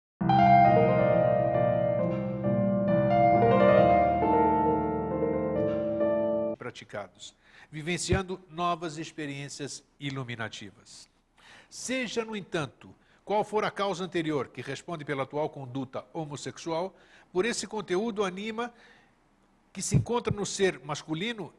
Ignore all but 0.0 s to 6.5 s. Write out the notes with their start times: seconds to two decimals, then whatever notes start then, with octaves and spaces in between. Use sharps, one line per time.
0.21 C2
0.29 G5
0.39 F5
0.46 G5
0.65 A#2 F3 D#5
0.76 A#4
0.88 C5
0.98 D5
1.09 C2 D#5
1.47 D#5
1.54 A#2 F3 D5
1.99 C2 C5
2.44 A#2 G3 D5
2.88 C2 D5
3.10 F5
3.33 A#2 G3
3.42 A#4
3.51 C5
3.60 D5
3.68 D#5
3.77 D#2 F5
4.21 D#3 A3 A4
4.33 A#4
4.45 A4
4.66 D#2 A#4
5.11 D#3 A3 C5
5.22 A#4
5.33 C5
5.56 A2 D5
6.00 A3 D5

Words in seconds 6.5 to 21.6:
praticados, vivenciando novas experiências iluminativas. Seja, no entanto, qual for a causa anterior que responde pela atual conduta homossexual, por esse conteúdo anima que se encontra no ser masculino,